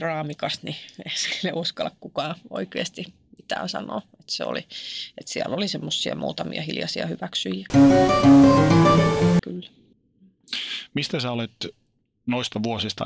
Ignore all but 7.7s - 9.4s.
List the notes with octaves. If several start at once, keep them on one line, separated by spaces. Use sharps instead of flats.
C#3
F#4
D5
C#3
C5
D#3
E3
D5
A4
F3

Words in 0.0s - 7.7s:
raamikas, niin ei sille uskalla kukaan oikeasti mitään sanoa. Että se oli, että siellä oli semmoisia muutamia hiljaisia hyväksyjiä